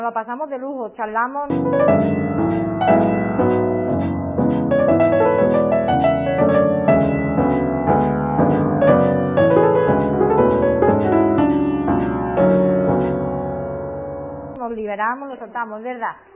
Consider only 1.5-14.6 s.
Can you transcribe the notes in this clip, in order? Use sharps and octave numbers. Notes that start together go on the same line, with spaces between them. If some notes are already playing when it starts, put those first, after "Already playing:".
Already playing: F#2 C#3 E3 B3
B4
C#5
D5
G#1 F#2 D3 G#3 E5
B1 A2 E3
F#5
B1 A2 G#3 B3 E5
G#2 F#3 B3
F#1 E2 C#3 E3
E2 C#3 G#3 B3
C#5
D5
G#2 E3 B3 E5
E5
C#5
A4
B4
E2 B2 G#3 B3 C#5
D5
E5
E1 E2 C#3 F#5
E5
C#5
F#2 D3 A3 C#4 D5
C#5
D5
E1 D2 C#3 G#3 C#4 E5
D2 C#3 F#3 B3
D2 D3 G#3 B3
G#1 F#2 D3 G#3 B3
C#5
F#2 C#3 F#3 B3 D5
A1 A2 E3 C#5
B4
G#4
A4
B4
D2 C#3 G#3 B4
F#4
G#4
A4
E1 E2 B2 A3 C#4 B4
C#5
G#4
G#2 G#3 C#4 A4
F#4
E4
C#2 C#3 F#3 D4
C#2 B2 F#3
F#1 F#2 D3 F#3 C#4
D2 C#3 F#3 B3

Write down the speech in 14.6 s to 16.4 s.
nos liberamos, nos soltamos, ¿verdad?